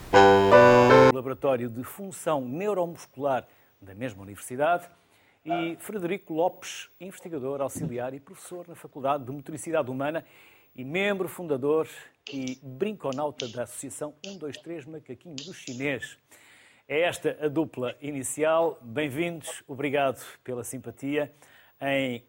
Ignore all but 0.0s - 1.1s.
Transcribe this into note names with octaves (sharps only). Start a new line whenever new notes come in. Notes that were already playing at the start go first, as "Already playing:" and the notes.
G2 G4 B4
B2 B4 D5
C3 A4 C5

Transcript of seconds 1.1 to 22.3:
Laboratório de Função Neuromuscular da mesma universidade, e Frederico Lopes, investigador auxiliar e professor na Faculdade de Motricidade Humana e membro fundador e brinconauta da Associação 123 Macaquinho do Chinês. É esta a dupla inicial. Bem-vindos, obrigado pela simpatia em